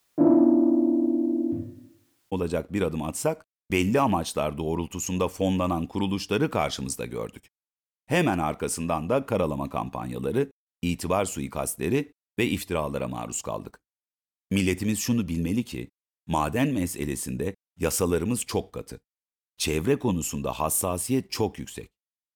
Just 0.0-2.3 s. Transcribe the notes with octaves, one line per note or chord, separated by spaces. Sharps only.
B3 C#4 D4 E4 F4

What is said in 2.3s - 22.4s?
olacak bir adım atsak, belli amaçlar doğrultusunda fonlanan kuruluşları karşımızda gördük. Hemen arkasından da karalama kampanyaları, itibar suikastleri ve iftiralara maruz kaldık. Milletimiz şunu bilmeli ki, maden meselesinde yasalarımız çok katı. Çevre konusunda hassasiyet çok yüksek.